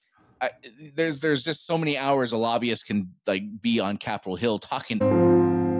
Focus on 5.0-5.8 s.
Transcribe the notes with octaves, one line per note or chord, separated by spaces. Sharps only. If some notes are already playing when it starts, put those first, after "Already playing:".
Already playing: G#2 C4
F3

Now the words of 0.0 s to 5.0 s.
I, there's there's just so many hours a lobbyist can like be on Capitol Hill talking